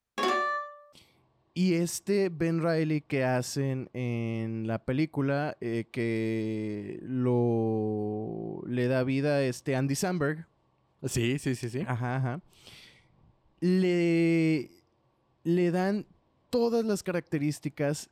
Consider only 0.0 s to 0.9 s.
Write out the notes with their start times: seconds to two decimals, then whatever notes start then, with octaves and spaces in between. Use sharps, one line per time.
0.18 C#5
0.23 F#4
0.28 D5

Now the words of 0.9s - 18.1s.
Y este Ben Riley que hacen en la película, eh, que lo le da vida a este Andy Samberg. Sí, sí, sí, sí. Ajá, ajá. Le, le dan todas las características